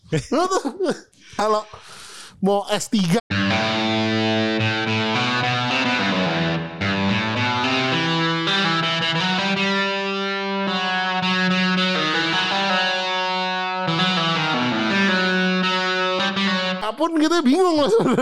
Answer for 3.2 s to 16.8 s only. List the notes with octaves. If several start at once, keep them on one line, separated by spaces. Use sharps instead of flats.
G2
A2
A2
A2
B2
B2
C3
B2
G2
F#2
E2
G2
A2
B2
C3
E3
G3
E3
E3
E3
E3
F#3
G3
G3
F#3
F#3
F#3
F#3
D#3
E3
F#3
G3
F#3
E3
F#3
E3
D#3
B2
A2
G3
F#3
F#3
G3
G3
F#3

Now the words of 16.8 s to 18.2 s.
pun gitu bingung loh.